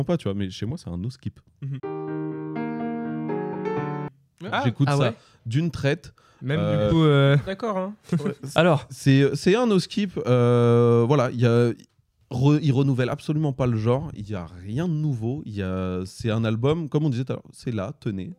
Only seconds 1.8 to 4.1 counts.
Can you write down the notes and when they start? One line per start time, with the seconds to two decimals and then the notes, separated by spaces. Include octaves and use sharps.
1.83 D#3 G4
2.07 D#3
2.31 D#3
2.56 A#3
2.80 A#3
3.05 D#3
3.28 F#3 G#4
3.53 F#3
3.65 A4
3.77 D3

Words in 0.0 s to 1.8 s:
pas, tu vois. Mais chez moi, c'est un no skip.